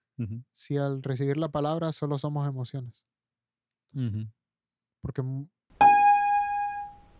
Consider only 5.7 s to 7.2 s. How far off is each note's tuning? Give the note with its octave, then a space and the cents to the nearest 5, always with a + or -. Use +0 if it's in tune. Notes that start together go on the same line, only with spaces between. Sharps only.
G#5 -25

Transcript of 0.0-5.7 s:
Ujú. Si al recibir la palabra solo somos emociones, Ujú. porque m-